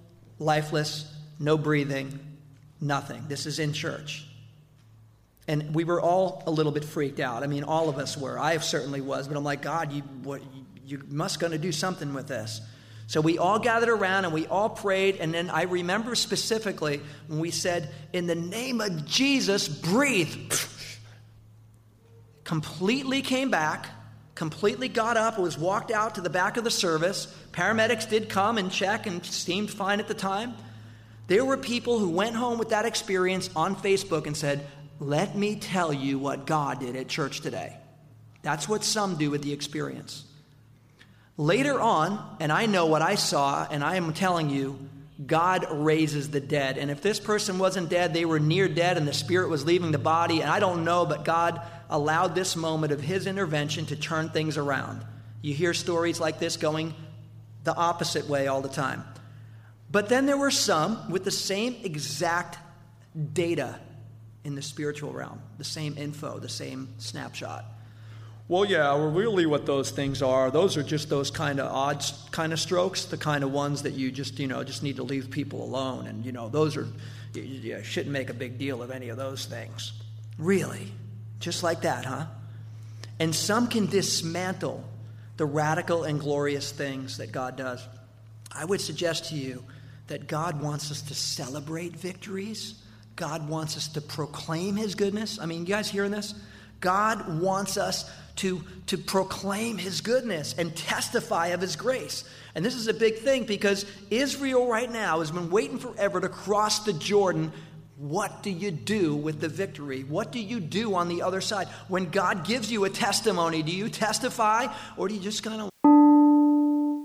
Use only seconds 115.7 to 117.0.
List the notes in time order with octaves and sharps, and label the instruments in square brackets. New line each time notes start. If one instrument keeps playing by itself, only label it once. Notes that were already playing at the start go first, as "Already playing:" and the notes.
[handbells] D4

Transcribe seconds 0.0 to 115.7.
lifeless, no breathing Nothing. This is in church. And we were all a little bit freaked out. I mean, all of us were. I certainly was. But I'm like, God, you, what, you must going to do something with this. So we all gathered around and we all prayed. And then I remember specifically when we said, In the name of Jesus, breathe. completely came back, completely got up, was walked out to the back of the service. Paramedics did come and check and seemed fine at the time. There were people who went home with that experience on Facebook and said, Let me tell you what God did at church today. That's what some do with the experience. Later on, and I know what I saw, and I am telling you, God raises the dead. And if this person wasn't dead, they were near dead and the spirit was leaving the body. And I don't know, but God allowed this moment of His intervention to turn things around. You hear stories like this going the opposite way all the time. But then there were some with the same exact data in the spiritual realm, the same info, the same snapshot. Well, yeah, well, really what those things are, those are just those kind of odd kind of strokes, the kind of ones that you just, you know, just need to leave people alone. And, you know, those are, you, you shouldn't make a big deal of any of those things. Really? Just like that, huh? And some can dismantle the radical and glorious things that God does. I would suggest to you that God wants us to celebrate victories. God wants us to proclaim His goodness. I mean, you guys hearing this? God wants us to, to proclaim His goodness and testify of His grace. And this is a big thing because Israel right now has been waiting forever to cross the Jordan what do you do with the victory? What do you do on the other side? When God gives you a testimony, do you testify or do you just kind of,